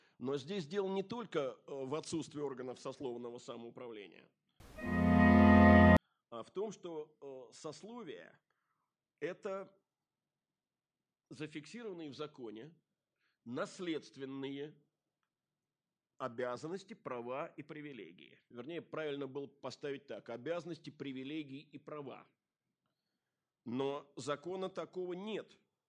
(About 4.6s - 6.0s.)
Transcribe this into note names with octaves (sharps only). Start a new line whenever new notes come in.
F2 F3 G#3 B3 D#5